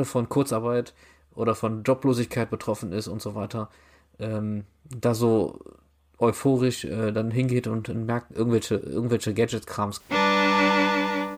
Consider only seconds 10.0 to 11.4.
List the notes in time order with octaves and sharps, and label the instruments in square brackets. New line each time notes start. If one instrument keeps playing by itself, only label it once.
[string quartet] G3 D4 B4 A5 A#5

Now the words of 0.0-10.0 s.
von Kurzarbeit oder von Joblosigkeit betroffen ist und so weiter, ähm, da so euphorisch äh, dann hingeht und merkt, irgendwelche, irgendwelche Gadget-Krams